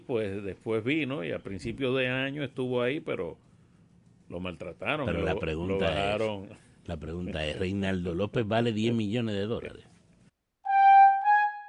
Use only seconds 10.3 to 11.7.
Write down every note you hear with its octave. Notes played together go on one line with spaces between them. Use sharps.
G5
G#5